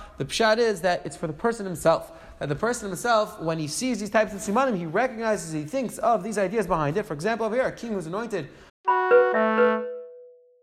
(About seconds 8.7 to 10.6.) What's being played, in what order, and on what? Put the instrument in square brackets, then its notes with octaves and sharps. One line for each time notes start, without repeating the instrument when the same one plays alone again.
[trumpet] F#4 [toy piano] B5
[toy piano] B4
[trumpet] A3 [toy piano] E5
[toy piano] B4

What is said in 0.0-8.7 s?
the Pshat is that it's for the person himself. That the person himself, when he sees these types of simanim, he recognizes, he thinks of these ideas behind it. For example, over here, a king who's anointed